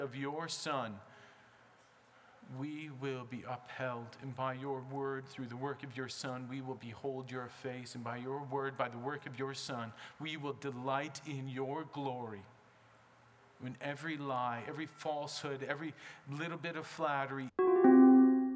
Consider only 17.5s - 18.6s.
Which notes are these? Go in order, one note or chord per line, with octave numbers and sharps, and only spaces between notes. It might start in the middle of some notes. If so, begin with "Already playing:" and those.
F#4
F4
G4
C4